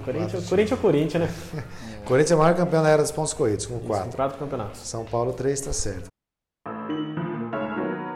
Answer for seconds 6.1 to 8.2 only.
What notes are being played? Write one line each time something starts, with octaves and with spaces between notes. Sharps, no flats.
A1 A4 E6
D#3 F#7
D2 F3
A#2
C#2 G#2 A3 C#5 E5 F6
D#3 F#3 A#3 B3